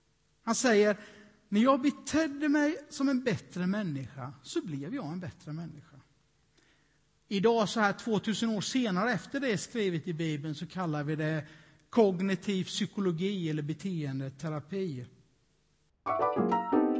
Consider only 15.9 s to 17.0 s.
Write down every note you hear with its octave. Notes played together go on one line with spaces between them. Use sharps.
E5 F#5 C#6 D6
A4 B4 D5 F#5 B5 D6
F#3 A#3 E4 F4 G#4
F5 A#5 E6
B3 C4 D#4 G4 A4